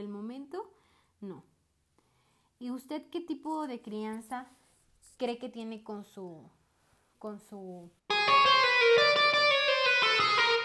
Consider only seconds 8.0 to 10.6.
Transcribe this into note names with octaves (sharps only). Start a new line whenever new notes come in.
G#4
C#5
C5
B4
A#4
D5
D5
D5
C#5
C5
B4
A4
G#4
A#4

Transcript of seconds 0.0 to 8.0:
el momento no. ¿Y usted qué tipo de crianza cree que tiene con su con su